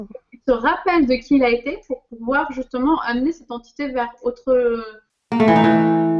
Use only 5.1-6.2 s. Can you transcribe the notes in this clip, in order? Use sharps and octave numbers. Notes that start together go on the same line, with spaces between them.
A#3
A3
E3
D#4
E3